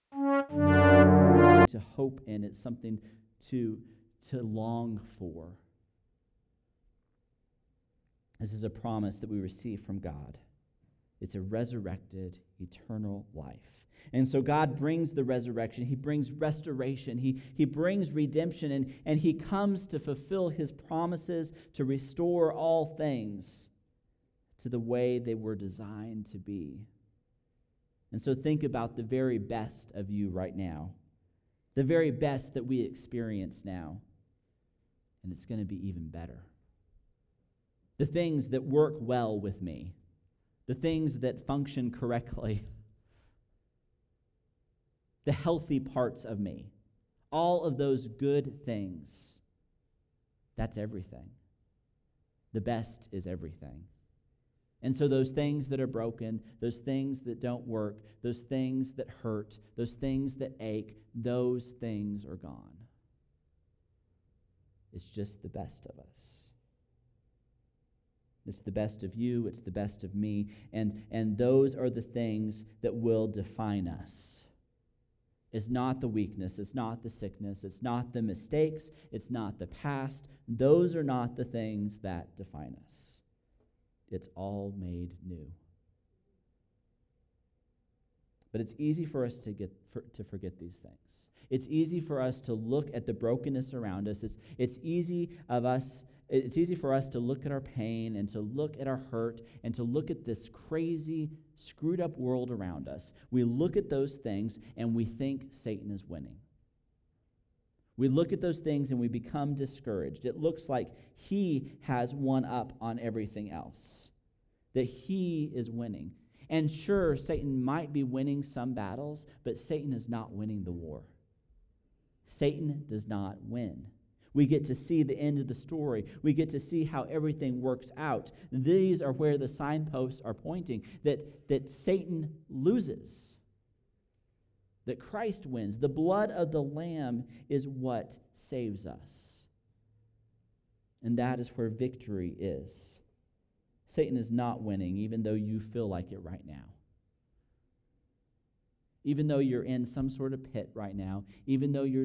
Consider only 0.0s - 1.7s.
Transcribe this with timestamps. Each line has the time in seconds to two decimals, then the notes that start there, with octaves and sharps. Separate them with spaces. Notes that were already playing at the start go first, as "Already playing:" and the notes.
0.14 C#4
0.51 F#2 D3 D4
1.24 F4